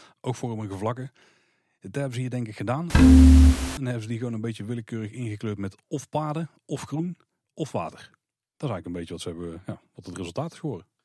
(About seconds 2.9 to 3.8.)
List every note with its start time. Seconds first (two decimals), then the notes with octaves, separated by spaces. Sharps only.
2.95 D2 C4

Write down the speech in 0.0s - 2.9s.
ook vormige vlakken. Dat hebben ze hier denk ik gedaan.